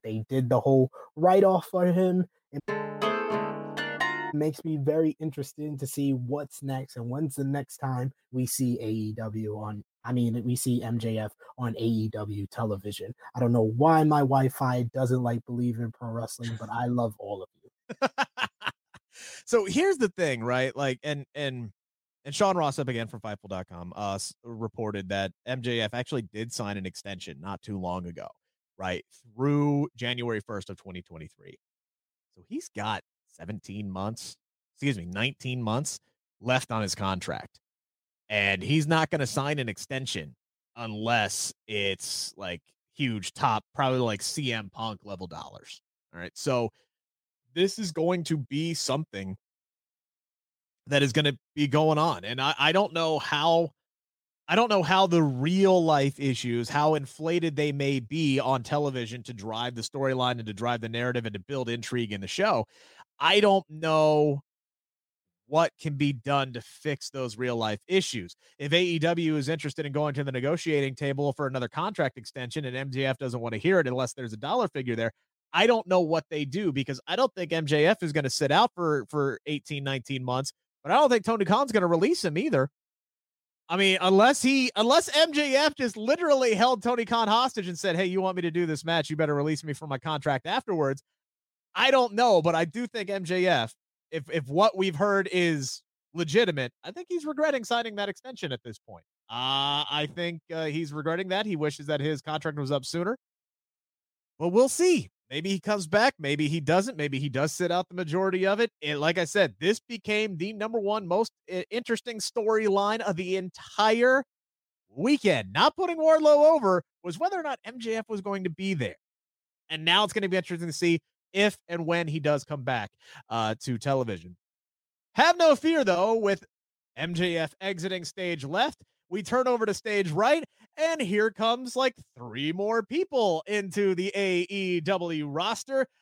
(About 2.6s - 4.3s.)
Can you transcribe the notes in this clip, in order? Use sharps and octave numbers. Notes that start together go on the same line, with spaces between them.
D3 G#3 A4
A3 B3 E4 G#4 A4 C5
D3 G#3 A3
A#3 D4 F#6
F4 F#4 A#5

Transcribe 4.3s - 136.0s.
makes me very interested to see what's next and when's the next time we see AEW on I mean we see MJF on AEW television. I don't know why my Wi-Fi doesn't like believe in pro wrestling, but I love all of you. so here's the thing, right? Like and and and Sean Ross Sapp again from Fightful.com uh reported that MJF actually did sign an extension not too long ago right through January 1st of 2023. So he's got 17 months, excuse me, 19 months left on his contract. And he's not going to sign an extension unless it's like huge top, probably like CM Punk level dollars. All right. So this is going to be something that is going to be going on. And I, I don't know how I don't know how the real life issues, how inflated they may be on television to drive the storyline and to drive the narrative and to build intrigue in the show. I don't know what can be done to fix those real life issues. If AEW is interested in going to the negotiating table for another contract extension and MJF doesn't want to hear it unless there's a dollar figure there, I don't know what they do because I don't think MJF is going to sit out for for 18 19 months, but I don't think Tony Khan's going to release him either. I mean, unless he, unless MJF just literally held Tony Khan hostage and said, "Hey, you want me to do this match? You better release me from my contract afterwards." I don't know, but I do think MJF, if if what we've heard is legitimate, I think he's regretting signing that extension at this point. Uh, I think uh, he's regretting that. He wishes that his contract was up sooner. But we'll see. Maybe he comes back. Maybe he doesn't. Maybe he does sit out the majority of it. And like I said, this became the number one most interesting storyline of the entire weekend. Not putting Wardlow over was whether or not MJF was going to be there. And now it's going to be interesting to see if and when he does come back uh, to television. Have no fear, though, with MJF exiting stage left. We turn over to stage right, and here comes like three more people into the AEW roster,